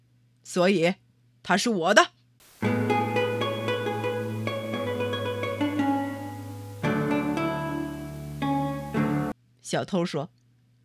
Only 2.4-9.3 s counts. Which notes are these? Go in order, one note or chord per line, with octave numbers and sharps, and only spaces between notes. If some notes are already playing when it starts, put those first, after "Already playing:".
A2 G#3 B3
G#4
B4
C#5
B4
G#4
B4
C#5
G#2 G#3 B3 C#5
B4
B4
C#5
B4
C#5
D4
C#4
D2 D3 F#3 A3 D4
D4
E4
C#4
D2 D3 F#3 A3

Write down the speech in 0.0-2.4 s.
所以他是我的。